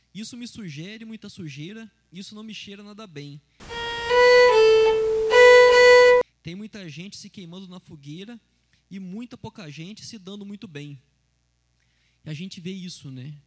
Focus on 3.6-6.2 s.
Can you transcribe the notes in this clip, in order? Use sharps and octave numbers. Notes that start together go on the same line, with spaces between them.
A#4
B4
A4
B4
B4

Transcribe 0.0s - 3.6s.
Isso me sugere muita sujeira, isso não me cheira nada bem.